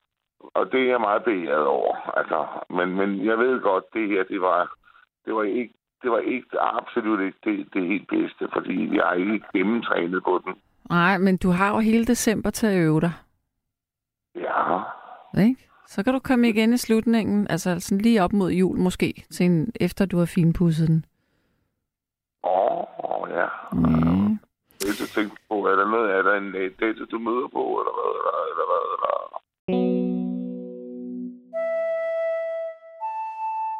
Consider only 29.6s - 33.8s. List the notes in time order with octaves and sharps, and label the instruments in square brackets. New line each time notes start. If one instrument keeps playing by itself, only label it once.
[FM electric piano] F#3 B3
[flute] E5
A5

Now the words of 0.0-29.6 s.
Og det er jeg meget beæret over. Altså, men, men jeg ved godt, det her, det var, det var ikke det var ikke absolut ikke det, det helt bedste, fordi jeg har ikke gennemtrænet på den. Nej, men du har jo hele december til at øve dig. Ja, Ikke? Så kan du komme igen i slutningen, altså sådan lige op mod jul måske, til en, efter du har finpudset den. åh, oh, ja. Mm. Jeg så tænke på, er der noget, er der en øh, dato, du møder på, eller hvad, eller, eller hvad, eller...